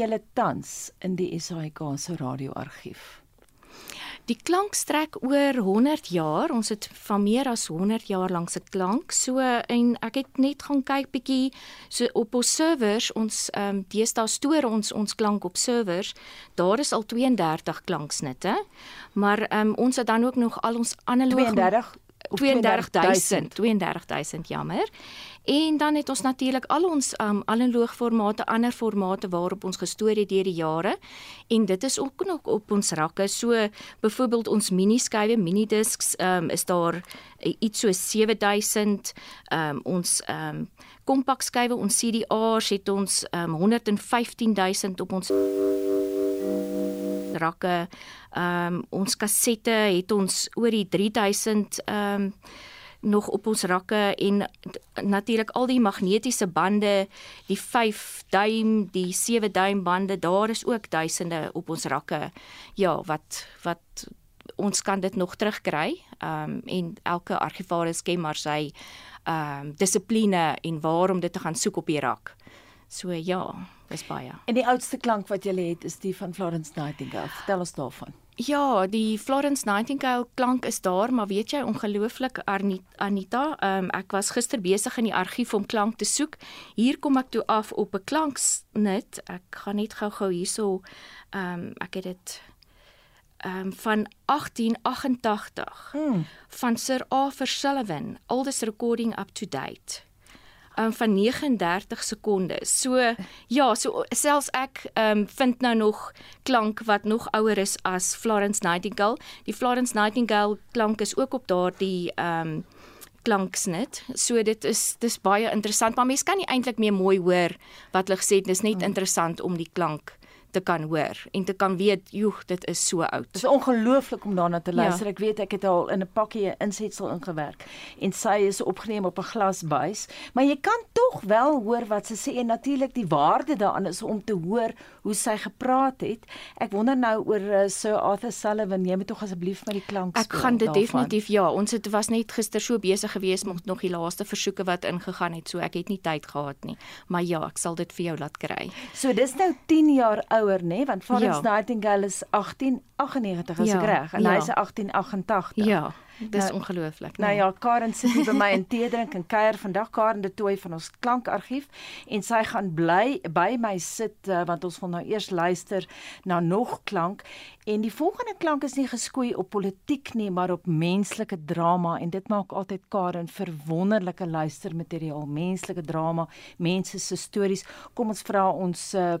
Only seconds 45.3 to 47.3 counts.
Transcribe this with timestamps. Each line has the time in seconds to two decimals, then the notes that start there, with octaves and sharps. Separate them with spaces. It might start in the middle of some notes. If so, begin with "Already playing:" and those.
Already playing: D4 G4 B4 D#5
46.40 G3 D4 F4 B4 D#5